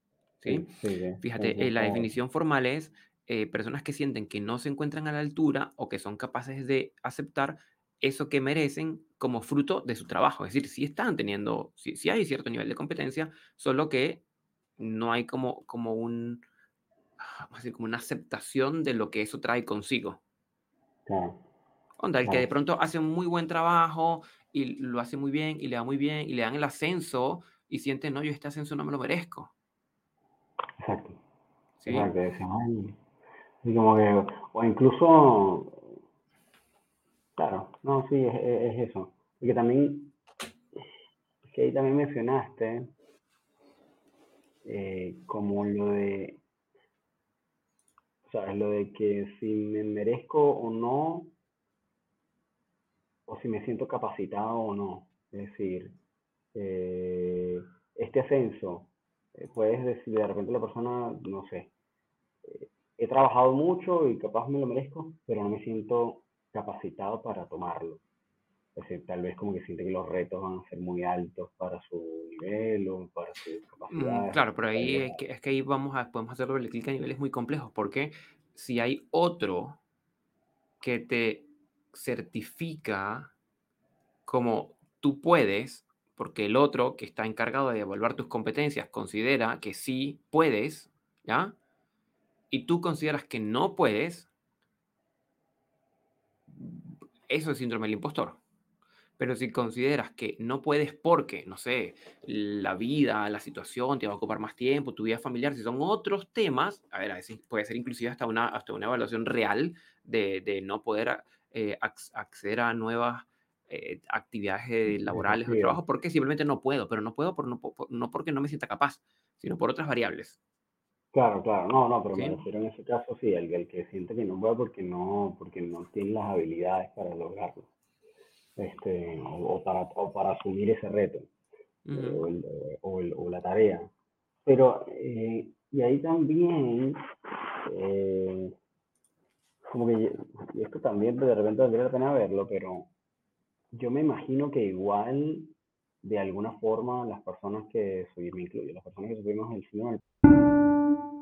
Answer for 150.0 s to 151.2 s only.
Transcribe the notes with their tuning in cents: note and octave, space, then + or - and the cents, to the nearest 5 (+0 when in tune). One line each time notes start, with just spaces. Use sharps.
D4 -15